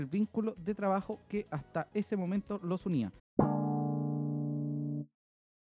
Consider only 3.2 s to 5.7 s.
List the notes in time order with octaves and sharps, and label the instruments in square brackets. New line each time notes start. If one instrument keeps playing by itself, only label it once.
[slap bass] D3 E3 G#3 A#3